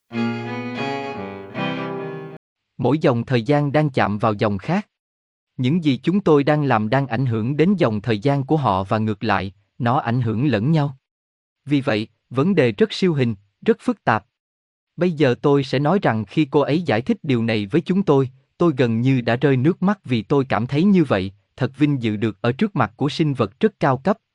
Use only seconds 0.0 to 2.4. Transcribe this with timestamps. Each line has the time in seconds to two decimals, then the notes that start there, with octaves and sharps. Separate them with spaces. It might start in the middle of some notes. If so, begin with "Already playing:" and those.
0.10 A#2 A#3 G#4
0.46 B3
0.75 C#3 G#4
1.15 G2
1.53 C3 E3 G3
1.96 D#3